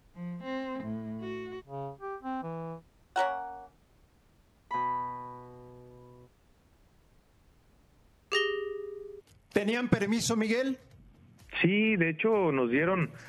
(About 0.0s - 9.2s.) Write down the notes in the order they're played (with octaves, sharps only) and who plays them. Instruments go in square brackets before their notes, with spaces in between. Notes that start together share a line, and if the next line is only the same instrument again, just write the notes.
[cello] F3
C4
A2
F#4
[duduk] C#3
G4
C4
E3
[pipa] A#3 C#4 A#4 F#5
[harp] B2 B5
[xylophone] G4 G#4 A#6 G7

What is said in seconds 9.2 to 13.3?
¿Tenían permiso, Miguel? Sí, de hecho nos dieron